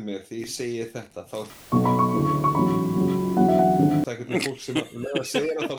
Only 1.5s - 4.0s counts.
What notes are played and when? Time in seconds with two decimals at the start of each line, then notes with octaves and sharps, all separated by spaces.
1.72 B1 B2 F#3 C#6
1.85 B5
1.99 C#6
2.14 D2 C#3 E3
2.44 C#6
2.55 A1 G#2 F#3 B5
2.96 C#2 C#3 F#3
3.37 E2 D3 F#3 F#5
3.48 E5
3.59 F#5
3.78 G#1 D3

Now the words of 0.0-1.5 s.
mér því ég segi þetta þá er